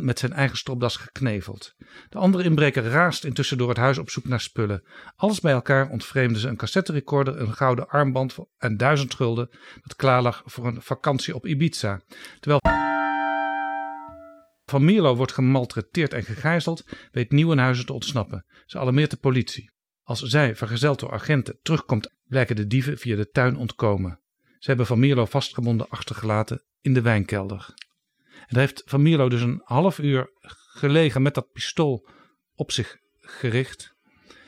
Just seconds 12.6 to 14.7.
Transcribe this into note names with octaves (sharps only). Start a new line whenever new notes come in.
D4 E5 G5 A#5 F6 A6